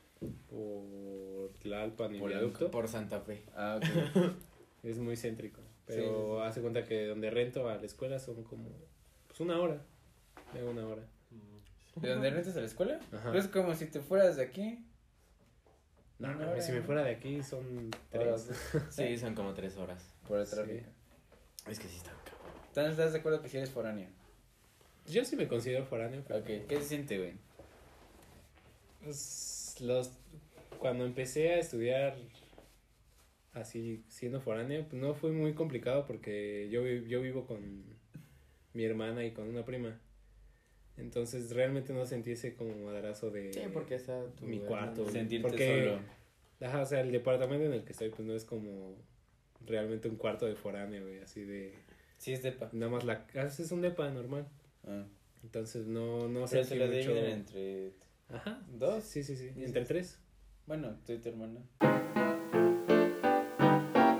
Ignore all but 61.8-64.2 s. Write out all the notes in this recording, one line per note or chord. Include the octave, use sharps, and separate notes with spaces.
D#3 G#3 C4 D#4 G#4
G#3 B3 E4
A#2 F3 A3
F3 A3 D4
B3 D4 G4
D3 G3 B3 D#4 G4
A#3 C#4 E4 G4 A#4